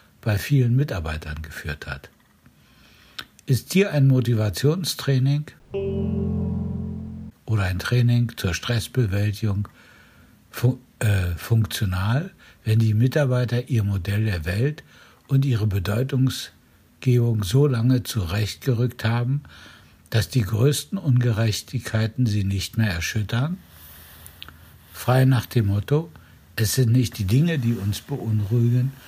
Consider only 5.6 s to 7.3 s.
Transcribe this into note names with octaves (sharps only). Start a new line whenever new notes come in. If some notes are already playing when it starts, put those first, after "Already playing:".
F1 G3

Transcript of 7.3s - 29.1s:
oder ein Training zur Stressbewältigung äh, funktional, wenn die Mitarbeiter ihr Modell der Welt und ihre Bedeutungsgebung so lange zurechtgerückt haben, dass die größten Ungerechtigkeiten sie nicht mehr erschüttern? Frei nach dem Motto, es sind nicht die Dinge, die uns beunruhigen,